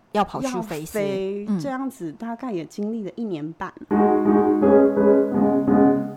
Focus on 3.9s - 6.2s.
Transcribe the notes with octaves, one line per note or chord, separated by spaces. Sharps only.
G#3 D#4 F#4
G#3 D#4 F#4
G#3 C#4 G#4 B4
G#3 C#4 G#4 B4
C#3 G#3 B3
C#3 G#3 B3